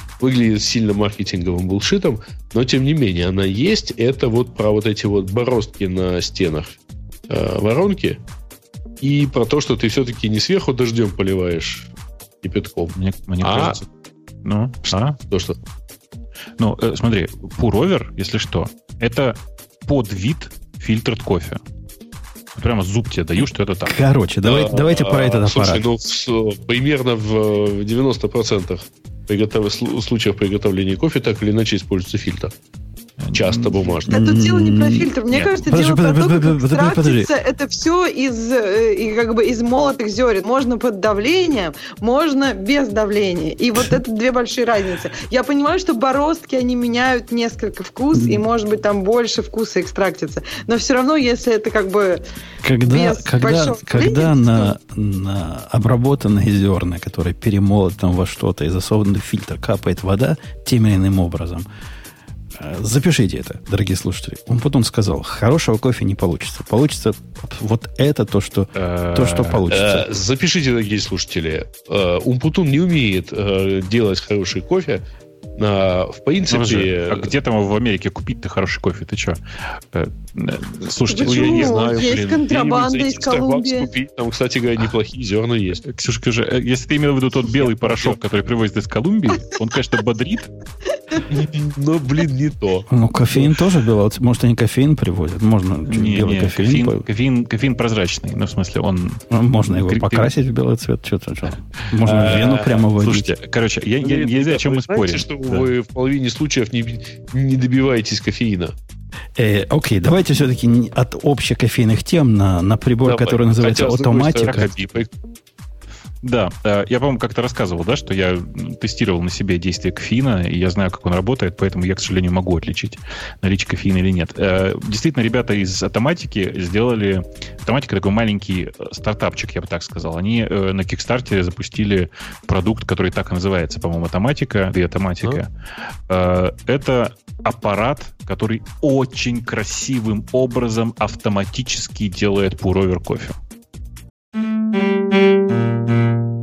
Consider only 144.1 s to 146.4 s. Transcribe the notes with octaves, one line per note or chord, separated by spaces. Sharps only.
A3
G3
G3
A#2
A#2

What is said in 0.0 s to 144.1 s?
выглядит сильно маркетинговым булшитом, но тем не менее она есть. Это вот про вот эти вот бороздки на стенах э, воронки и про то, что ты все-таки не сверху дождем поливаешь кипятком. Мне, мне а... кажется... Ну, что? А? То, что? Ну, э, смотри, пуровер, если что, это подвид фильтр кофе. Прямо зуб тебе даю, что это так. Короче, давай, а, давайте про этот аппарат. Слушай, ну, примерно в 90% приготов... случаев приготовления кофе так или иначе используется фильтр. Часто бумажный. Да тут дело не про фильтр. Мне кажется, дело про то, как экстрактится это все из, э, как бы из молотых зерен. Можно под давлением, можно без давления. И вот это две большие разницы. Я понимаю, что бороздки, они меняют несколько вкус, и, может быть, там больше вкуса экстрактится. Но все равно, если это как бы когда, когда, когда на, на обработанные зерна, которые перемолоты там во что-то и засованы в фильтр, капает вода тем или иным образом– Запишите это, дорогие слушатели. Он потом сказал, хорошего кофе не получится. Получится вот это то, что, то, что получится. Э, запишите, дорогие слушатели. Э, Умпутун не умеет э, делать хороший кофе, в принципе... Ну, а где там в Америке купить-то хороший кофе? Ты что? Слушайте, Почему? я не знаю. Есть блин, контрабанда из Колумбии. Купить. Там, кстати говоря, неплохие зерна есть. Ксюша, скажи, если ты имел в виду тот белый порошок, который привозят из Колумбии, он, конечно, бодрит, но, блин, не то. Ну, кофеин тоже белый. Может, они кофеин привозят? Можно не, белый не, кофеин. Кофеин, кофеин. кофеин прозрачный. Ну, в смысле, он... Ну, можно его покрасить в белый цвет. Что-то, что Можно вену а, прямо вводить. Слушайте, короче, я, я, я, я о чем мы спорим. Что вы в половине случаев не, не добиваетесь кофеина. Э, окей, давайте все-таки от общекофейных тем на, на прибор, Давай. который называется Хотя, автоматика. Да, э, я, по-моему, как-то рассказывал, да, что я тестировал на себе действие кофеина, и я знаю, как он работает, поэтому я, к сожалению, могу отличить наличие кофеина или нет. Э, действительно, ребята из автоматики сделали... Автоматика такой маленький э, стартапчик, я бы так сказал. Они на Кикстартере запустили продукт, который так и называется, по-моему, автоматика, и автоматика. А? Это аппарат, который очень красивым образом автоматически делает пуровер кофе.